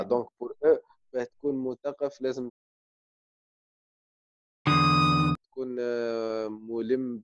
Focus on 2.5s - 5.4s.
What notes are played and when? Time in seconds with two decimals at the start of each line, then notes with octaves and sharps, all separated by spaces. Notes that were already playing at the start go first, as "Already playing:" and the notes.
4.67 E2 D3 D#6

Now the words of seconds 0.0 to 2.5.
donc pour باش تكون مثقف لازم